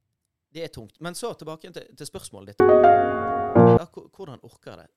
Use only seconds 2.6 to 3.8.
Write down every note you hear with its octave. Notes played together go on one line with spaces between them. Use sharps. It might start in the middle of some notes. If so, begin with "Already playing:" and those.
Already playing: F#4 G#4
D#5
F5
A#2 F3